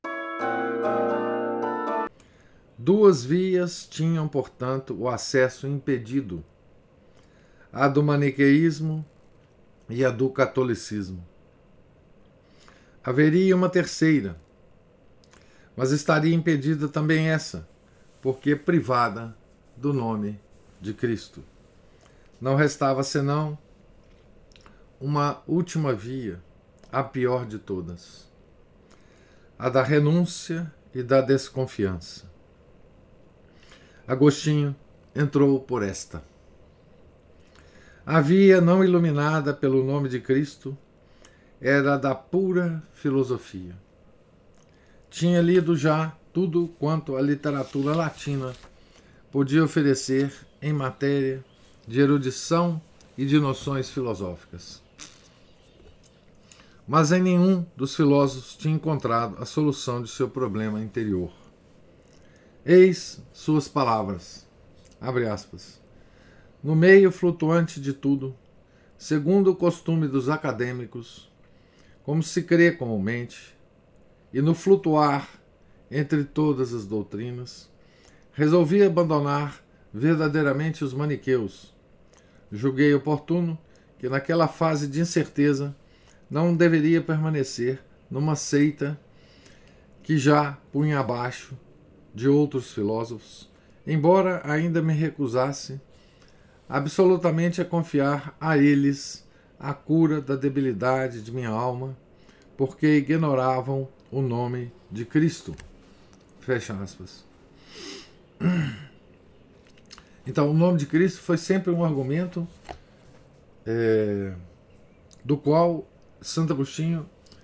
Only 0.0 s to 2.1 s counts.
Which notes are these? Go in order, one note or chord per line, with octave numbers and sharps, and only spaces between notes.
E4 C#5
A#2 C4 F#5
A#2 G#3 C4 D#5
D4 C5 F5
A4 F#5 B5
A3 E4 D5 E5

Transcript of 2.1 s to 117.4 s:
Duas vias tinham, portanto, o acesso impedido: a do maniqueísmo e a do catolicismo. Haveria uma terceira, mas estaria impedida também essa, porque privada do nome de Cristo. Não restava senão uma última via, a pior de todas, a da renúncia e da desconfiança. Agostinho entrou por esta. A via não iluminada pelo nome de Cristo era da pura filosofia. Tinha lido já tudo quanto a literatura latina podia oferecer em matéria de erudição e de noções filosóficas. Mas em nenhum dos filósofos tinha encontrado a solução de seu problema interior. Eis suas palavras. Abre aspas. No meio flutuante de tudo, segundo o costume dos acadêmicos, como se crê comumente, e no flutuar entre todas as doutrinas, resolvi abandonar verdadeiramente os maniqueus. Julguei oportuno que naquela fase de incerteza não deveria permanecer numa seita que já punha abaixo de outros filósofos, embora ainda me recusasse absolutamente a confiar a eles a cura da debilidade de minha alma, porque ignoravam o nome de Cristo. Fecha aspas. Então, o nome de Cristo foi sempre um argumento é, do qual Santo Agostinho